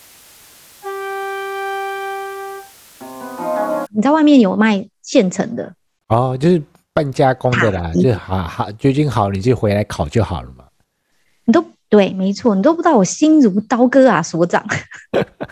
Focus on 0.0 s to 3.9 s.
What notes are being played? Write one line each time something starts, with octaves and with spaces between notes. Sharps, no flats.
G4 G5
C3
B3
F3 D#4 F4
C#3 G#3 C#4
D3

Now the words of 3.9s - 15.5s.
你在外面有卖现成的哦，就是半加工的啦，就好好究竟好，你就回来烤就好了嘛。你都对，没错，你都不知道我心如刀割啊，所长。